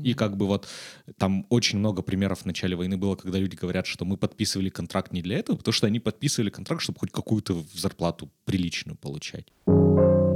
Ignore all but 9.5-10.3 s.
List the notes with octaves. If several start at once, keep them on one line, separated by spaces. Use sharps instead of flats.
F#2 D#3 G#4
C5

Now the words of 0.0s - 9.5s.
И как бы вот там очень много примеров в начале войны было, когда люди говорят, что мы подписывали контракт не для этого, потому что они подписывали контракт, чтобы хоть какую-то зарплату приличную получать.